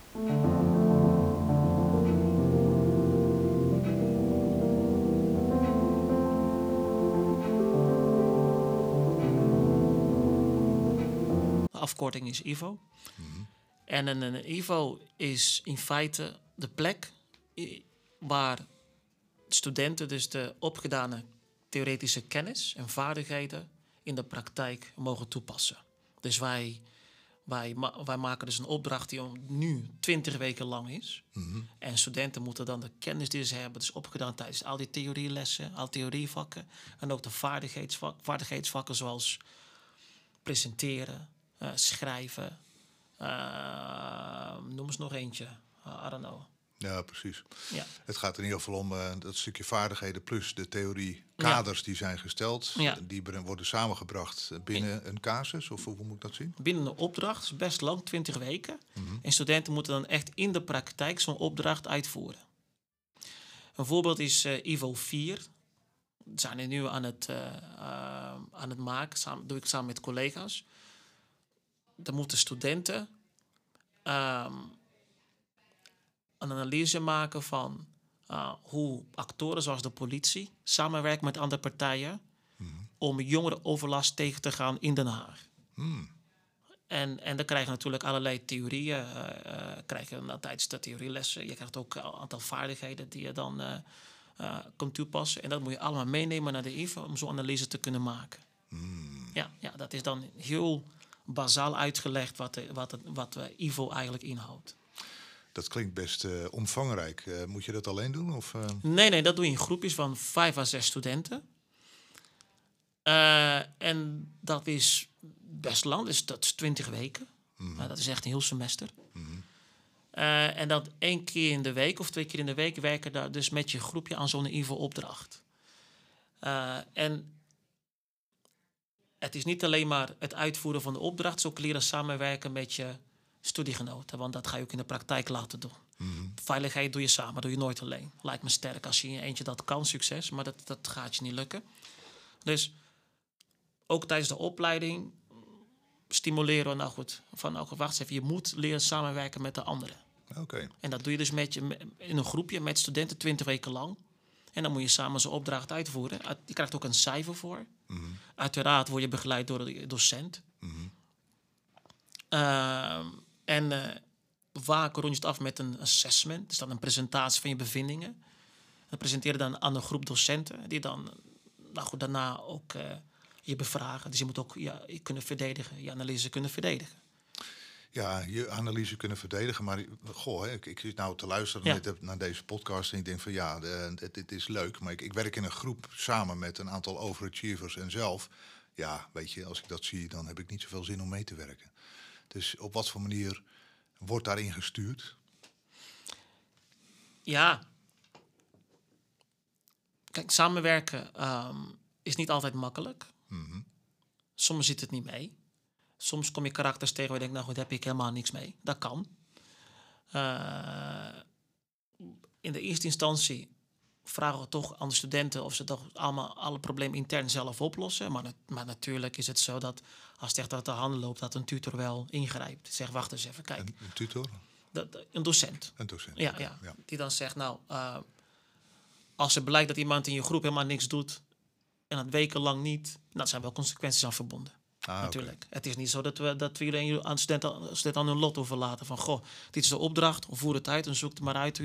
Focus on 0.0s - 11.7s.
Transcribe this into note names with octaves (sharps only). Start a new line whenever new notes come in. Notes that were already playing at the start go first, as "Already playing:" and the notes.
A3
D3
F2
F2
A3
D3
F2
F2
A3
D3
F2
F2
A#3
E3
F4
C3
A#3
E3
F4
C3
A#3
E3
F4
C3
G3
E3
A#3
E2
G3
E3
A#3
E2
G3
E3
A#3
E2
C4
A3
F3
F3
C4
A3
F3
F3
C4
A3
F3
F3
C4
A3
G4
D3
C4
A3
G4
D3
C4
A3
G4
D3
E3
C3
A3
E2
E3
C3
A3
E2
E3
C3
A3
E2
A#3
E3
F4
F2
A#3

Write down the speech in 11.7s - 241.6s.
De afkorting is IVO. En een, een IVO is in feite de plek waar studenten dus de opgedane theoretische kennis en vaardigheden in de praktijk mogen toepassen. Dus wij, wij, wij maken dus een opdracht die om nu 20 weken lang is. En studenten moeten dan de kennis die ze hebben, dus opgedaan tijdens al die theorielessen, al theorievakken. En ook de vaardigheidsvak, vaardigheidsvakken zoals presenteren, eh, schrijven. eh, noem eens nog eentje. Uh, I don't know. Ja, precies. Ja. Het gaat in ieder geval om eh, dat stukje vaardigheden plus de theorie kaders die zijn gesteld. Ja. Die worden samengebracht binnen een casus, of hoe moet ik dat zien? binnen een opdracht, is best lang, 20 weken. En studenten moeten dan echt in de praktijk zo'n opdracht uitvoeren. Een voorbeeld is eh, IVO 4. Dat zijn we nu aan het, eh, aan het maken, samen, doe ik samen met collega's. Dan moeten studenten ehm, een analyse maken van eh, hoe actoren zoals de politie samenwerken met andere partijen om jongerenoverlast tegen te gaan in Den Haag. En, en dan krijg je natuurlijk allerlei theorieën. eh, eh, krijg je dan tijdens de theorielessen. Je krijgt ook een aantal vaardigheden die je dan kunt toepassen. En dat moet je allemaal meenemen naar de IVO om zo'n analyse te kunnen maken. Ja, ja, dat is dan heel bazaal uitgelegd wat, de, wat, het, wat IVO eigenlijk inhoudt. Dat klinkt best eh, omvangrijk. Eh, moet je dat alleen doen? Of, eh? Nee, nee, dat doe je in groepjes van vijf à zes studenten. En dat is best lang, dus dat is twintig weken. Maar dat is echt een heel semester. Eh, en dat één keer in de week of twee keer in de week werken daar dus met je groepje aan zo'n IVO-opdracht. En het is niet alleen maar het uitvoeren van de opdracht, ook leren samenwerken met je studiegenoten, want dat ga je ook in de praktijk laten doen. Veiligheid doe je samen, doe je nooit alleen. Lijkt me sterk als je in je eentje dat kan, succes, maar dat, dat gaat je niet lukken. Dus ook tijdens de opleiding stimuleren we, nou goed, van nou goed, wacht even, je moet leren samenwerken met de anderen. Oké. En dat doe je dus met je, in een groepje met studenten 20 weken lang. En dan moet je samen zo'n opdracht uitvoeren. Uit- Je krijgt ook een cijfer voor. Uiteraard word je begeleid door de docent. Ehm, en eh vaak rond je het af met een assessment. Dus dan een presentatie van je bevindingen. Dat presenteer je dan aan een groep docenten. Die dan nou goed, daarna ook eh, je bevragen. Dus je moet ook ja, je kunnen verdedigen. Je analyse kunnen verdedigen. Ja, je analyse kunnen verdedigen. Maar goh, ik, ik zit nou te luisteren Ja. naar, de- naar deze podcast en ik denk van ja, dit is leuk. Maar ik, ik werk in een groep samen met een aantal overachievers en zelf. Ja, weet je, als ik dat zie, dan heb ik niet zoveel zin om mee te werken. Dus op wat voor manier wordt daarin gestuurd? Ja. Kijk, samenwerken ehm, is niet altijd makkelijk. Soms zit het niet mee. Soms kom je karakters tegen waar je denkt, nou goed, daar heb ik helemaal niks mee. Dat kan. Eh, in de eerste instantie vragen we toch aan de studenten of ze toch allemaal alle problemen intern zelf oplossen. Maar, maar natuurlijk is het zo dat als het echt uit de handen loopt, dat een tutor wel ingrijpt. Zeg, wacht eens even, kijk. Een, een tutor? Dat, een docent. Een docent? Ja, ja. Die dan zegt, nou, eh, als er blijkt dat iemand in je groep helemaal niks doet en dat wekenlang niet, dan zijn wel consequenties aan verbonden. Ah, natuurlijk. Het is niet zo dat we, dat we iedereen aan studenten, studenten aan hun lot overlaten. Van, goh, dit is de opdracht, voer het uit en zoek het maar uit hoe